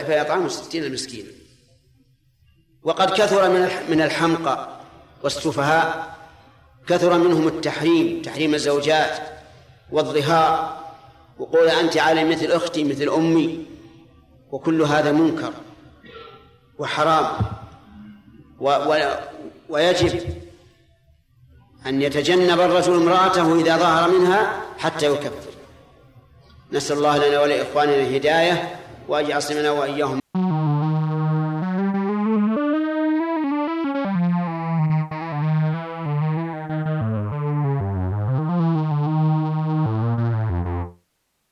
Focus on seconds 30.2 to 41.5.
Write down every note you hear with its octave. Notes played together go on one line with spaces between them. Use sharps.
F#3
D#3
D3
D#3
F#3
G3
G3
G#3
A3
G#3
A3
D4
D#4
E4
D#4
C#4
D4
E4
C#4
C#4
G3
F3
E3
D#3
D#3
D#3
E3
D3
D#3
E3
D3
D#3
E3
D#3
D#3
D#3
A2
G#2
D3
C#3
G2
F#2
G#2
C3
D#3
F3
E3
D#3
D3
D#3
A2
A#2
A#2
A2
F2
F2